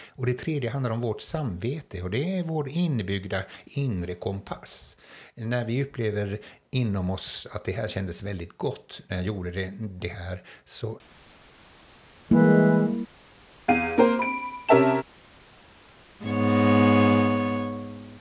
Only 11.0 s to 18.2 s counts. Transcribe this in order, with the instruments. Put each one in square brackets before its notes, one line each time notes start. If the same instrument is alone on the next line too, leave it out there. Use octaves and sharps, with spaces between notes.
[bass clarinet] E3 [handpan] G3 A#3 E4 [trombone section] G#3
[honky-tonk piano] E2 F5 D#7
A#3 A#4 C5
B5 D7
C3 C#4 A#4 E5 A5 E7
[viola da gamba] G#2 B3 C#5